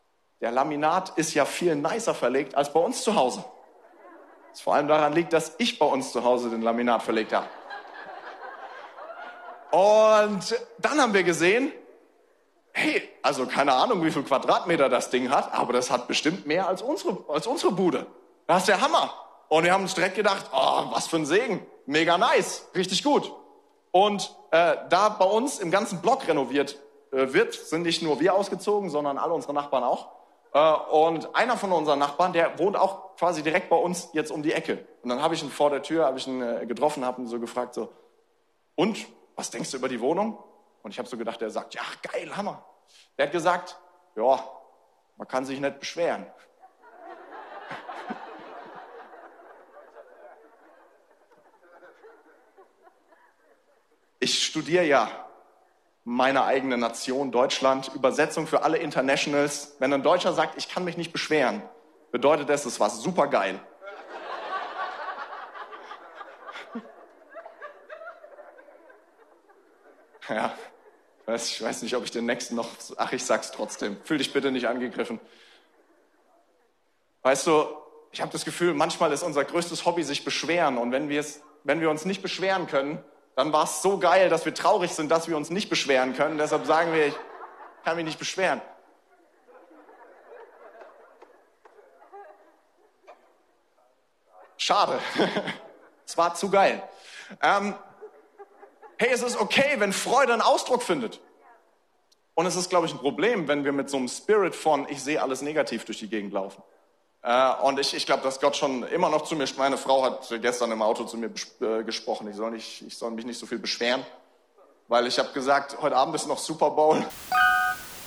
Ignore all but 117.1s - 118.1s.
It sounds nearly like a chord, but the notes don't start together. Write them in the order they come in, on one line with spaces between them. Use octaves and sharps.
F#5 D#6 G6 F#6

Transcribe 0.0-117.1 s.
Der Laminat ist ja viel nicer verlegt als bei uns zu Hause. Was vor allem daran liegt, dass ich bei uns zu Hause den Laminat verlegt habe. Und dann haben wir gesehen, hey, also keine Ahnung, wie viel Quadratmeter das Ding hat, aber das hat bestimmt mehr als unsere, als unsere Bude. Das ist der Hammer. Und wir haben uns direkt gedacht, oh, was für ein Segen. Mega nice. Richtig gut. Und äh, da bei uns im ganzen Block renoviert äh, wird, sind nicht nur wir ausgezogen, sondern alle unsere Nachbarn auch. Äh, und einer von unseren Nachbarn, der wohnt auch quasi direkt bei uns jetzt um die Ecke. Und dann habe ich ihn vor der Tür, habe ich ihn äh, getroffen, habe ihn so gefragt, so, und, was denkst du über die Wohnung? Und ich habe so gedacht, der sagt, ja, geil, Hammer. Der hat gesagt, ja, man kann sich nicht beschweren. Ich studiere ja meine eigene Nation, Deutschland, Übersetzung für alle Internationals. Wenn ein Deutscher sagt, ich kann mich nicht beschweren, bedeutet das, es war super geil. Ja, ich weiß nicht, ob ich den nächsten noch, ach, ich sag's trotzdem. Fühl dich bitte nicht angegriffen. Weißt du, ich habe das Gefühl, manchmal ist unser größtes Hobby sich beschweren und wenn wenn wir uns nicht beschweren können, dann war es so geil, dass wir traurig sind, dass wir uns nicht beschweren können. Deshalb sagen wir, ich kann mich nicht beschweren. Schade. es war zu geil. Ähm, hey, es ist okay, wenn Freude einen Ausdruck findet. Und es ist, glaube ich, ein Problem, wenn wir mit so einem Spirit von ich sehe alles negativ durch die Gegend laufen. Äh, und ich, ich glaube, dass Gott schon immer noch zu mir, meine Frau hat gestern im Auto zu mir äh, gesprochen, ich soll, nicht, ich soll mich nicht so viel beschweren, weil ich habe gesagt, heute Abend ist noch Super Bowl